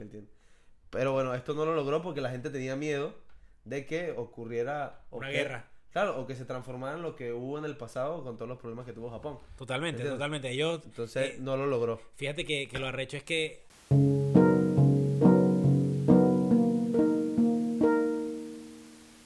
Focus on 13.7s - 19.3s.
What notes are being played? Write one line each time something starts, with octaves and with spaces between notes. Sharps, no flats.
C#3
F#3 B3 D#4 A#4
C#3
F#3 B3 D#4 A#4
C#3
F#3 B3 D#4 A#4
A#3
D#4 A#4
A#3
D#4 A#4